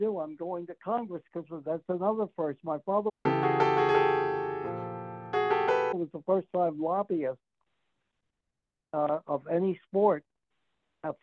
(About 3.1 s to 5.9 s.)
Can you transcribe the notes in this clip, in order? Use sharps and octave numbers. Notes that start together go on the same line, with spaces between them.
C#3 E3 G4 A4
F#4 G#4
G4 A4
F#4 G#4
G#4
G4 A4
A#2 F3
F#4 G#4
G4 A4
A4 B4